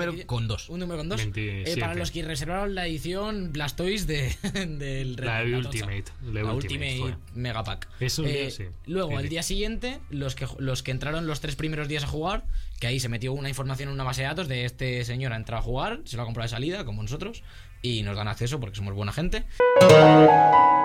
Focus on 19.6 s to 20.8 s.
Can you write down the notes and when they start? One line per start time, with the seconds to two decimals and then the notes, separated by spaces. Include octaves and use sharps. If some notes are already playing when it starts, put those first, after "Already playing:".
Already playing: B4
19.76 F#3 C#5
19.89 D#3
20.02 F#5
20.28 G#5
20.53 B5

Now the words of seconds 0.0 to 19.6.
número con dos. Un número con dos. 27. Eh, para los que reservaron la edición Blastoise de, del La Ultimate, la La, Ultimate Ultimate, Mega Pack. Eh, Eso ya sí. Luego, al sí. día siguiente, los que, los que entraron los tres primeros días a jugar, que ahí se metió una información en una base de datos de este señor ha entrado a jugar, se lo ha comprado de salida, como nosotros, y nos dan acceso porque somos buena gente.